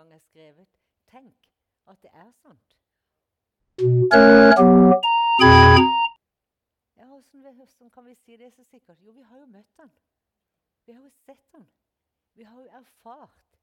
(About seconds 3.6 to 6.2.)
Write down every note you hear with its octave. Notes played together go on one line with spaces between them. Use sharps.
B2
A3 C#4 A#4 C#5 F#6
F#3 B3 G4
A#5
F2 B2 G#4 G5 B5 G#6
A#5